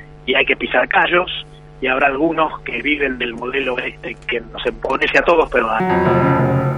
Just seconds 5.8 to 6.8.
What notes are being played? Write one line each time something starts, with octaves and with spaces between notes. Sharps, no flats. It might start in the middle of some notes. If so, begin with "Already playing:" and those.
Already playing: F#3
F2
F1
C#3
F1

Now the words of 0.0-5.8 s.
y hay que pisar callos, y habrá algunos que viven del modelo este que nos empobrece a todos, pero a